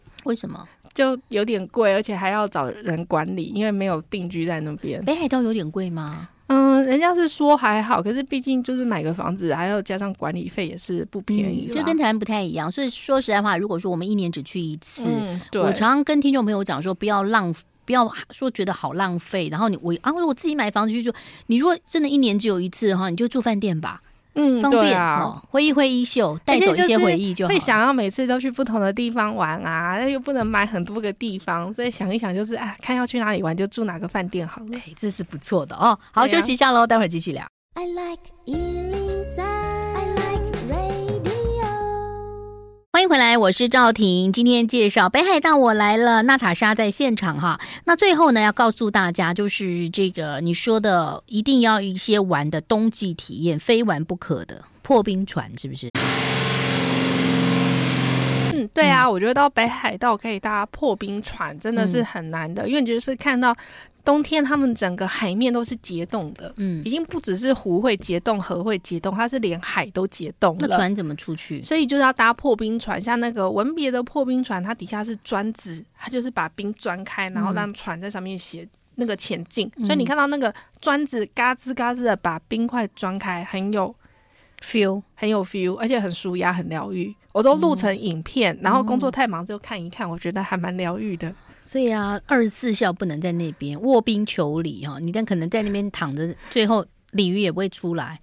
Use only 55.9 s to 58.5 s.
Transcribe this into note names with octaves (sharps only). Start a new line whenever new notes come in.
C2 F2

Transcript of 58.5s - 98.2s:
嗯，对啊。嗯、我觉得到北海道可以搭破冰船，真的是很难的，嗯、因为你就是看到。冬天，他们整个海面都是结冻的，嗯，已经不只是湖会结冻，河会结冻，它是连海都结冻了。那船怎么出去？所以就是要搭破冰船，像那个文别的破冰船，它底下是砖子，它就是把冰钻开，然后让船在上面写那个前进。嗯、所以你看到那个砖子嘎吱嘎吱的把冰块钻开，很有 feel，很有 feel，而且很舒压，很疗愈。我都录成影片，嗯、然后工作太忙就看一看，我觉得还蛮疗愈的。所以啊，二十四孝不能在那边卧冰求鲤哈，你但可能在那边躺着，最后鲤鱼也不会出来。